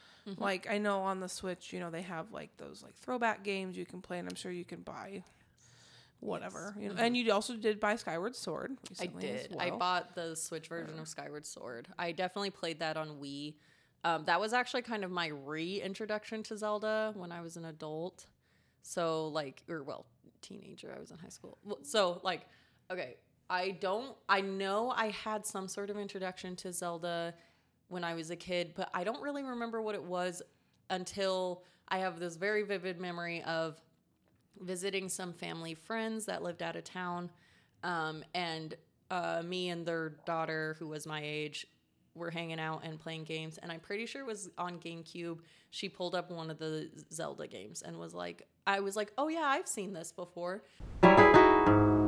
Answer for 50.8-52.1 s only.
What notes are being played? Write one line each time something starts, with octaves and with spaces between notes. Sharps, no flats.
F#3 G3 E4 C#5
E4 G#4 B4
D#4 E4 F#4
G#2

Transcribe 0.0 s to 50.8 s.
Like I know on the Switch, you know they have like those like throwback games you can play, and I'm sure you can buy whatever. You know, and you also did buy Skyward Sword. I did. I bought the Switch version of Skyward Sword. I definitely played that on Wii. Um, that was actually kind of my reintroduction to Zelda when I was an adult. So like, or well, teenager. I was in high school. So like, okay, I don't. I know I had some sort of introduction to Zelda when I was a kid, but I don't really remember what it was until I have this very vivid memory of visiting some family friends that lived out of town. Um, and uh, me and their daughter, who was my age, were hanging out and playing games. And I'm pretty sure it was on GameCube. She pulled up one of the Zelda games and was like, I was like, oh yeah, I've seen this before.